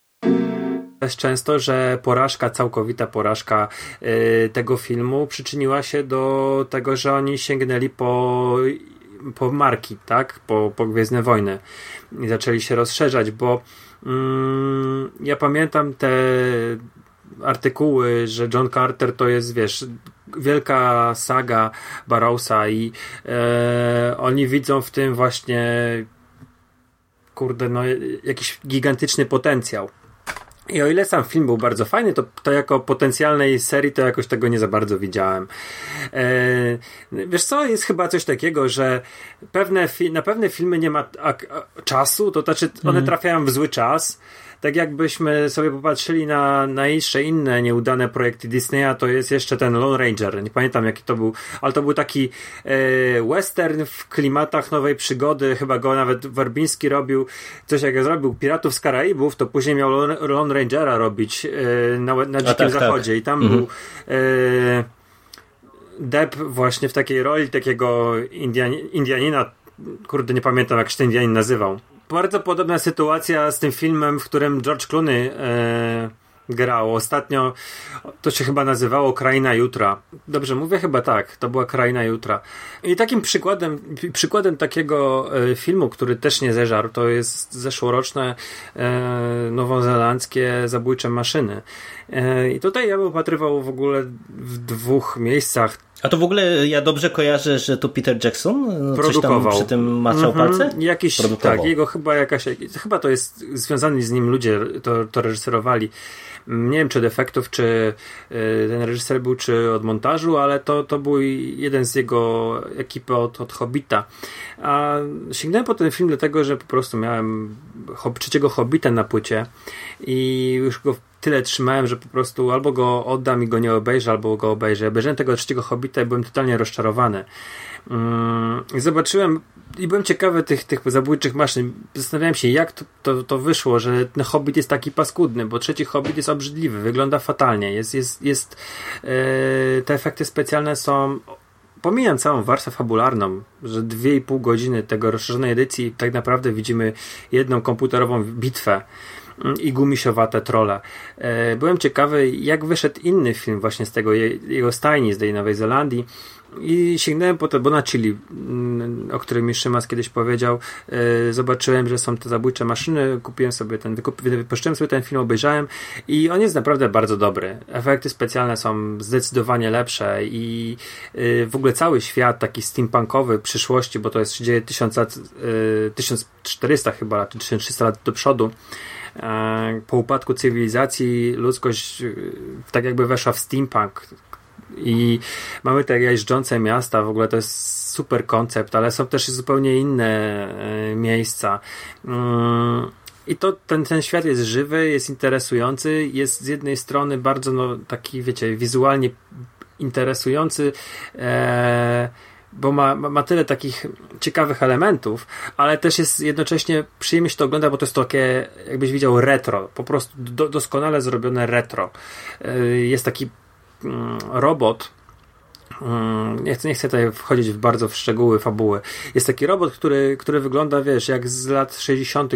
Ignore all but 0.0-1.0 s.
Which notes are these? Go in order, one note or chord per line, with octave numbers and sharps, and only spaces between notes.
C3 F#3 A3 A#3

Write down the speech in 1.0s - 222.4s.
często, że porażka, całkowita porażka y, tego filmu przyczyniła się do tego, że oni sięgnęli po po marki, tak? Po, po Gwiezdne Wojny i zaczęli się rozszerzać, bo mm, ja pamiętam te artykuły, że John Carter to jest, wiesz, wielka saga Barrowsa i e, oni widzą w tym właśnie kurde, no jakiś gigantyczny potencjał. I o ile sam film był bardzo fajny, to, to jako potencjalnej serii to jakoś tego nie za bardzo widziałem. E, wiesz co, jest chyba coś takiego, że pewne na pewne filmy nie ma a, a, czasu, to znaczy one mm. trafiają w zły czas tak jakbyśmy sobie popatrzyli na, na jeszcze inne nieudane projekty Disneya, to jest jeszcze ten Lone Ranger. Nie pamiętam jaki to był, ale to był taki e, western w klimatach nowej przygody. Chyba go nawet Warbiński robił. Coś jak zrobił Piratów z Karaibów, to później miał Lone, Lone Rangera robić e, na, na Dzikim tak, Zachodzie. Tak. I tam mhm. był e, Deb właśnie w takiej roli takiego Indian, Indianina. Kurde, nie pamiętam jak się ten Indianin nazywał bardzo podobna sytuacja z tym filmem, w którym George Clooney e, grał. Ostatnio to się chyba nazywało Kraina Jutra. Dobrze mówię? Chyba tak. To była Kraina Jutra. I takim przykładem, przykładem takiego e, filmu, który też nie zeżarł, to jest zeszłoroczne e, nowozelandzkie Zabójcze Maszyny. E, I tutaj ja bym upatrywał w ogóle w dwóch miejscach a to w ogóle ja dobrze kojarzę, że to Peter Jackson coś tam przy tym maczał mm -hmm. palce? Jakiś, tak, jego chyba jakaś, chyba to jest związani z nim ludzie to, to reżyserowali. Nie wiem, czy od efektów, czy y, ten reżyser był, czy od montażu, ale to, to był jeden z jego ekipy od, od Hobbita. A sięgnąłem po ten film dlatego, że po prostu miałem trzeciego Hobbita na płycie i już go tyle trzymałem, że po prostu albo go oddam i go nie obejrzę, albo go obejrzę. Obejrzałem tego trzeciego Hobbita i byłem totalnie rozczarowany. Mm, zobaczyłem i byłem ciekawy tych, tych zabójczych maszyn. Zastanawiałem się, jak to, to, to wyszło, że ten Hobbit jest taki paskudny, bo trzeci Hobbit jest obrzydliwy, wygląda fatalnie. Jest, jest, jest, yy, te efekty specjalne są pomijam całą warstwę fabularną, że 2,5 godziny tego rozszerzonej edycji tak naprawdę widzimy jedną komputerową bitwę i gumisiowate trole. E, byłem ciekawy, jak wyszedł inny film właśnie z tego jego stajni z tej Nowej Zelandii i sięgnąłem po to, bo na Chili, mm, o którym mi Szymas kiedyś powiedział, e, zobaczyłem, że są te zabójcze maszyny, kupiłem sobie ten, wypuszczyłem sobie ten film, obejrzałem i on jest naprawdę bardzo dobry. Efekty specjalne są zdecydowanie lepsze i e, w ogóle cały świat taki steampunkowy przyszłości, bo to jest się dzieje 1000 lat, 1400 chyba, czy 1300 lat do przodu, po upadku cywilizacji ludzkość e, tak jakby weszła w steampunk i mamy te jeżdżące miasta, w ogóle to jest super koncept, ale są też zupełnie inne e, miejsca. Mm, I to ten, ten świat jest żywy, jest interesujący, jest z jednej strony bardzo no, taki, wiecie, wizualnie interesujący. E, bo ma, ma tyle takich ciekawych elementów, ale też jest jednocześnie przyjemnie się to ogląda, bo to jest takie, jakbyś widział, retro, po prostu do, doskonale zrobione retro. Y, jest taki mm, robot, mm, nie chcę, nie chcę tutaj wchodzić w bardzo w szczegóły fabuły. Jest taki robot, który, który wygląda, wiesz, jak z lat 60.